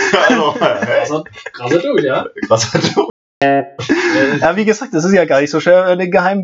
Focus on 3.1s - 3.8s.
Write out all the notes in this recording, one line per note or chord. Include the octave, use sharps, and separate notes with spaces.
C#3